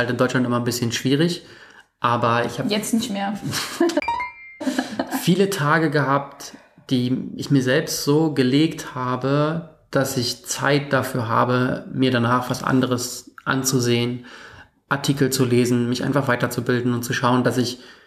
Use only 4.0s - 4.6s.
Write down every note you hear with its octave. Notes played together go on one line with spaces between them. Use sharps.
D7
A#5
B5
C7